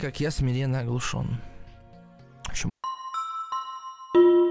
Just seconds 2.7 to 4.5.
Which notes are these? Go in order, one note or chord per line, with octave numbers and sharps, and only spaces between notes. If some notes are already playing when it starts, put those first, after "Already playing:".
C6
E6
C6
F4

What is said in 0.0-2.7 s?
как я смиренно оглушен. Очень